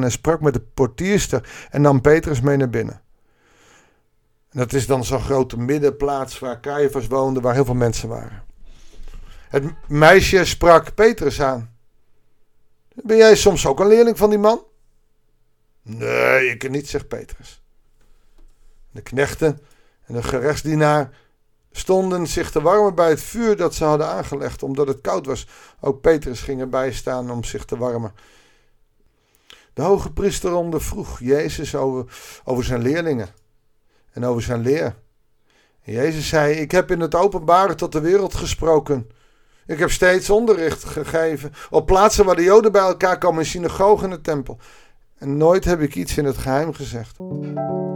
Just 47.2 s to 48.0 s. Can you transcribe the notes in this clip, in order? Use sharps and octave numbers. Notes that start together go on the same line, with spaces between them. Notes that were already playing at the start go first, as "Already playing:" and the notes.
Already playing: F#3
D3
E5 G5
F#3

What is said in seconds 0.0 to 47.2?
en sprak met de portierster en nam Petrus mee naar binnen. En dat is dan zo'n grote middenplaats waar Caiaphas woonde, waar heel veel mensen waren. Het meisje sprak Petrus aan. Ben jij soms ook een leerling van die man? Nee, ik niet, zegt Petrus. De knechten en de gerechtsdienaar stonden zich te warmen bij het vuur dat ze hadden aangelegd, omdat het koud was. Ook Petrus ging erbij staan om zich te warmen. De hoge priester ondervroeg Jezus over, over zijn leerlingen en over zijn leer. En Jezus zei: Ik heb in het openbare tot de wereld gesproken. Ik heb steeds onderricht gegeven op plaatsen waar de Joden bij elkaar komen, in synagogen en de tempel. En nooit heb ik iets in het geheim gezegd.